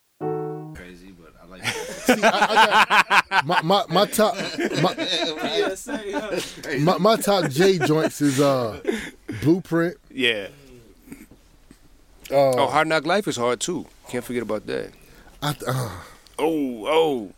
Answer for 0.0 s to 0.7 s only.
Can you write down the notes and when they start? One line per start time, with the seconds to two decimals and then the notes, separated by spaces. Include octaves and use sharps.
0.21 D#3 F#4 A4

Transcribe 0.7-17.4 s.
crazy, but I like See, I, I got, my, my my top my, my my top J joints is uh Blueprint. Yeah. Uh, Oh, Hard Knock Life is hard too. Can't forget about that. I, uh, Oh, oh.